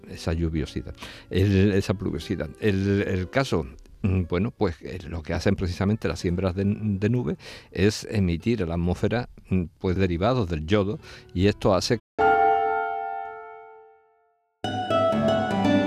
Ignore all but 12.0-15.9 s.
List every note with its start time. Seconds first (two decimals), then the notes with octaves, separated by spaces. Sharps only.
12.19 A4 F5 G5 A5 F6
14.64 F#5
14.90 E5
15.12 D2
15.28 F#5
15.51 G3
15.65 D4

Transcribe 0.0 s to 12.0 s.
esa lluviosidad, esa pluviosidad. el caso bueno, pues eh, lo que hacen precisamente las siembras de, nubes es emitir a la atmósfera mm, pues derivados del yodo y esto hace